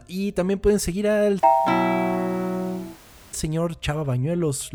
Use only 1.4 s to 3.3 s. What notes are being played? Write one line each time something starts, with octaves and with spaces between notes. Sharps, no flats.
E5 G5 A#5
B2 F#3 E4